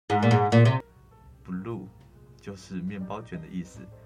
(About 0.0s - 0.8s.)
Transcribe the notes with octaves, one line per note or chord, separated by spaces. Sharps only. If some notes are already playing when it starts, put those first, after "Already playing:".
G#2
A#2
G#2
A#2
C3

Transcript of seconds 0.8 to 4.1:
，Blue 就是面包卷的意思。